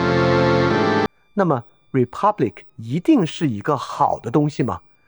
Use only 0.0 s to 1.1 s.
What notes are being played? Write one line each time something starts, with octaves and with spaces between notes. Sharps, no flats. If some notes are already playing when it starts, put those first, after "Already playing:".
Already playing: F2 C3 F3 A3 C#4
G#2 E3 A3 D4 G4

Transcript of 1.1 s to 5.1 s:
那么 republic 一定是一个好的东西吗？